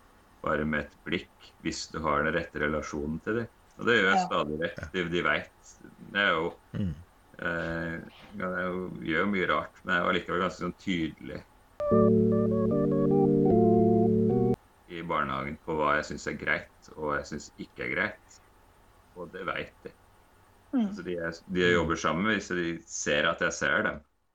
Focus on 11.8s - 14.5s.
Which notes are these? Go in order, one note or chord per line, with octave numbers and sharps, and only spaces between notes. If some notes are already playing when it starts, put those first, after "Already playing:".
Already playing: D5
A2 F#3 A3
D5
C#5
D3 G3 A#3 D5
C#5
G4
F#4
A2 F#3 A3 F4
B2 G3 A#3 F#4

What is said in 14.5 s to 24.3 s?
i barnehagen på hva jeg syns er greit, og jeg syns ikke er greit. Og det veit de. Mm. Altså de, er, de jobber sammen. Hvis de ser at jeg ser dem,